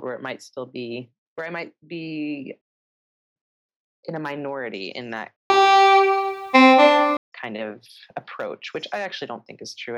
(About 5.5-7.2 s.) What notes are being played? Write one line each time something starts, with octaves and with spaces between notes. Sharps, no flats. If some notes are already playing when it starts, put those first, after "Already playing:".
Already playing: G4
C4
D4